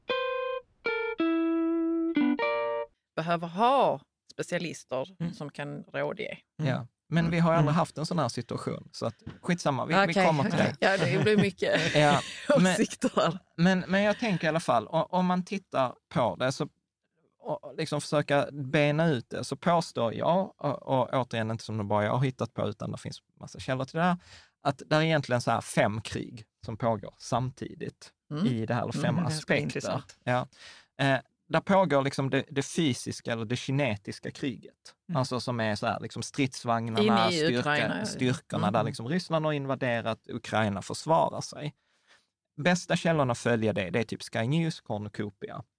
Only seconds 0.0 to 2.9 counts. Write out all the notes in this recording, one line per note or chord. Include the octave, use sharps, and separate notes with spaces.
B4 C5
A4 A#4
E4
B3 D4
A#4 D5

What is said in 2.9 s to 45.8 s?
behöver ha specialister mm. som kan rådge. Mm. Ja. Men vi har aldrig mm. haft en sån här situation, så att, skitsamma, vi, okay, vi kommer till okay. det. Ja, det blir mycket ja, åsikter. Men, men jag tänker i alla fall, om man tittar på det, så och liksom försöka bena ut det, så påstår jag, och, och återigen inte som det bara jag har hittat på, utan det finns massa källor till det här, att det är egentligen så här fem krig som pågår samtidigt mm. i det här, eller fem mm, aspekter. Ja. Eh, där pågår liksom det, det, fysiska eller det kinetiska kriget. Mm. Alltså som är så här, liksom stridsvagnarna, styrka, styrkorna mm. där liksom Ryssland har invaderat, Ukraina försvarar sig. Bästa källorna följer det, det är typ Sky News, Cornucopia.